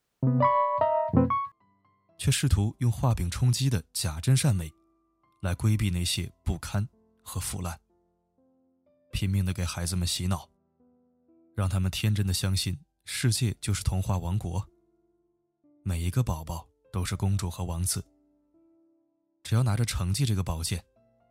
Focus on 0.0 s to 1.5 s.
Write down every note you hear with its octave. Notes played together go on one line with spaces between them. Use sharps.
C3 B3
D5 B5 C#6
D#5 E5 A#5
F2 B2 A3 C4 B4
C#6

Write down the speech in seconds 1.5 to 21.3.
却试图用画饼充饥的假真善美，来规避那些不堪和腐烂，拼命的给孩子们洗脑，让他们天真的相信世界就是童话王国，每一个宝宝都是公主和王子，只要拿着成绩这个宝剑，